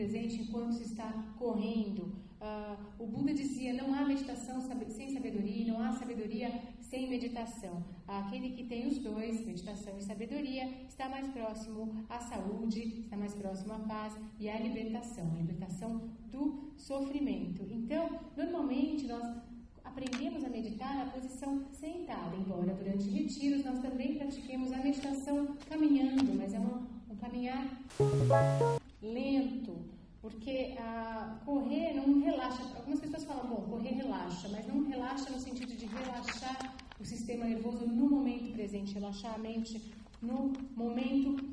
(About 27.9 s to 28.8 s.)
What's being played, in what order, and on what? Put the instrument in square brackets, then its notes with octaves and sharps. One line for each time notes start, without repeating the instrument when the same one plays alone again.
[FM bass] C#3 [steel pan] G#4
[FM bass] C#3
B2
[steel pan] C#5 E5 G#5
[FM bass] C#3
[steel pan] A#4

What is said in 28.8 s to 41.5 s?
lento, porque a correr não relaxa. Algumas pessoas falam, bom, correr relaxa, mas não relaxa no sentido de relaxar o sistema nervoso no momento presente, relaxar a mente no momento